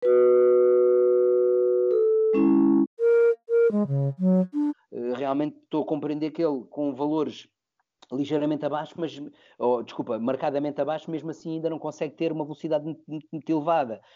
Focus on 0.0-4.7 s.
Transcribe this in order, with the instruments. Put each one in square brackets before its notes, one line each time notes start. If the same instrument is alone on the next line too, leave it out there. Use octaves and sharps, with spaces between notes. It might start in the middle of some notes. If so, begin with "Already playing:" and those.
[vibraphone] F#4 B4
A4
G#3 C#4 E4
[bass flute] A#4
A#4
G#3
C#3
F#3
D4